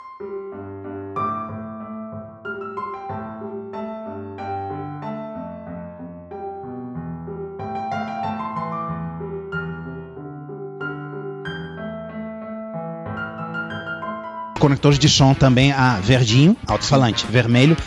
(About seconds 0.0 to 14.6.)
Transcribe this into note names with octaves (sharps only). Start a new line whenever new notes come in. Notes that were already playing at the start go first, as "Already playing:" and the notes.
Already playing: C6
G3
G2
G2
A2 D6
A2
A3
A2
G3 F6
E6
G3 C6
G5
A2 A5
G3
A3 A5
G2
G2 G5
D3
A3 A5
F2
F2
F2
G3 G5
B2
E2
G3
A2 G5
G5
A2 F5
G5
A2 A5
C6
E3 C6
D6
E2
G3
E2 F6
C3
D3
G3
D3 F6
G3
E2 G6
A3
A3
A3
E3
A2
F6
E3 E6
F6
A2 G6
F6
A3 C6
B5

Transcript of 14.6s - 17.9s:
conectores de som também, a verdinho, alto-falante, vermelho,